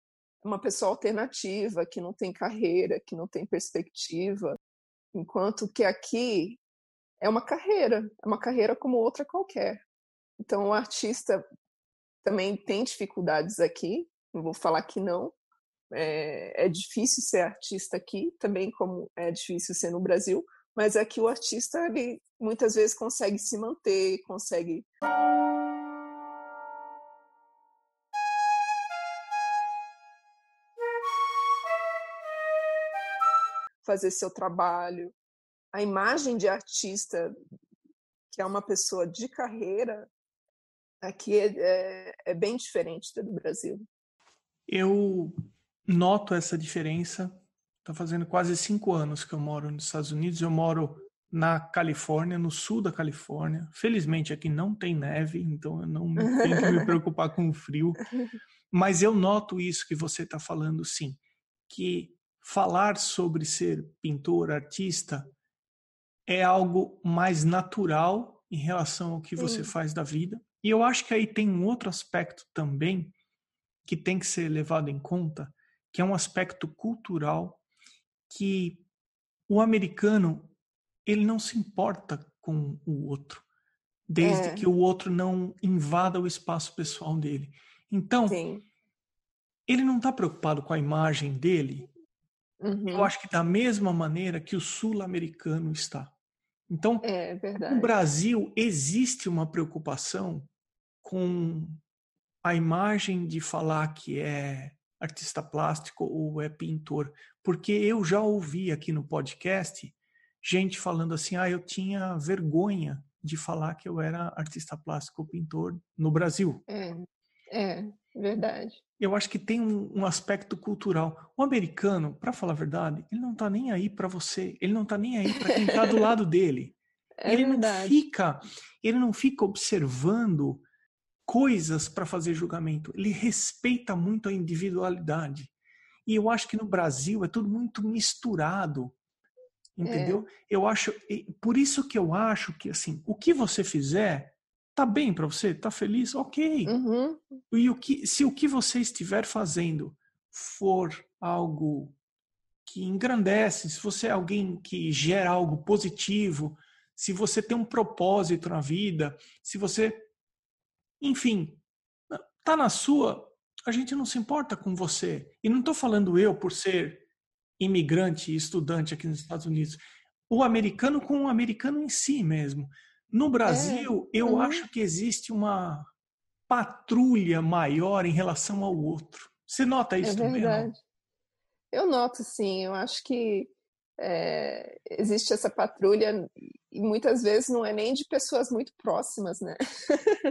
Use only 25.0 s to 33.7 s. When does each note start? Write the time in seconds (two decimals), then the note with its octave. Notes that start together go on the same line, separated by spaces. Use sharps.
25.02 D4 A#4 F#5 A#5
28.13 G#5
28.89 F5
29.31 G#5
30.77 A#4
31.03 C#6
31.65 E5
32.21 D#5
32.92 G5
33.20 E6